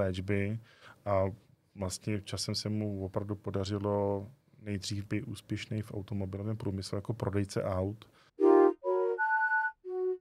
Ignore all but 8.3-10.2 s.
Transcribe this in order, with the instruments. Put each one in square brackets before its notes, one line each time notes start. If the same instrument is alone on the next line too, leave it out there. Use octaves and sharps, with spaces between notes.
[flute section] D#4 F4 G4 A#4
F#4 A#4 C#5 B5
A5 F#6
F#4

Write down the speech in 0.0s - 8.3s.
léčby a vlastně časem se mu opravdu podařilo nejdřív být úspěšný v automobilovém průmyslu jako prodejce aut